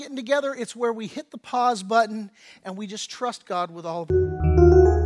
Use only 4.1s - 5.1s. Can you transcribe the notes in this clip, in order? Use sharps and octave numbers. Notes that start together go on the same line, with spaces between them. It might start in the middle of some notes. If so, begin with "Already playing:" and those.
Already playing: F2 D#3 F#4
D#2 D#3
F4
F#4
G#4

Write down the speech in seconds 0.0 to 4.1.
getting together? It's where we hit the pause button and we just trust God with all of